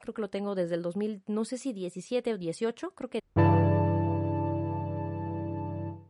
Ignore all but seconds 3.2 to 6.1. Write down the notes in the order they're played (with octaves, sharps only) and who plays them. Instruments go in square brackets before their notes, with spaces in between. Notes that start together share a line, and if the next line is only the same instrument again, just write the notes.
[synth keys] G2 C#3 E3 E4 D5 A5